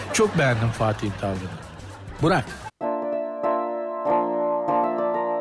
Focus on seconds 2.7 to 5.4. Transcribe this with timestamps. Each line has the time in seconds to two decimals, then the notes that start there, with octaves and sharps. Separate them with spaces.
2.81 A#3 D4 F4 E5
3.02 D5
3.12 E5
3.43 A#3 D4 F4 E5
4.05 F3 A#3 D4
4.68 F3 A#3 D4 F5
4.84 E5
4.98 D5
5.14 A#4